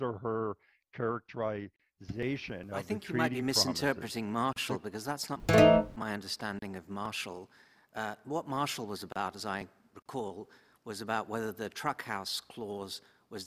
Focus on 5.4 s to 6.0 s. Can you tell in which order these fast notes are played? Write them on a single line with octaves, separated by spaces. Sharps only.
E3 A3 D#4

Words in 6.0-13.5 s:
my understanding of Marshall. Uh, what Marshall was about, as I recall, was about whether the truckhouse clause was